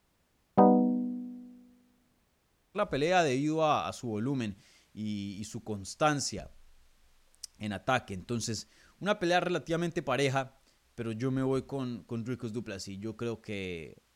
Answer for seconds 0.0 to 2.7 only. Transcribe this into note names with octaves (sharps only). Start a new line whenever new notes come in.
G3 B3 D#4